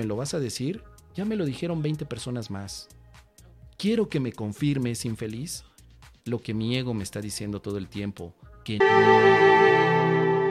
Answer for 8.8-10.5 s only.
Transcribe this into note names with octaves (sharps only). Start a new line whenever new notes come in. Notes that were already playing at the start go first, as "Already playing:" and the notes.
Already playing: G4 A4
A2 E3
C3 E3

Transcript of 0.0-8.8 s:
lo vas a decir, ya me lo dijeron 20 personas más. Quiero que me confirmes, infeliz, lo que mi ego me está diciendo todo el tiempo, que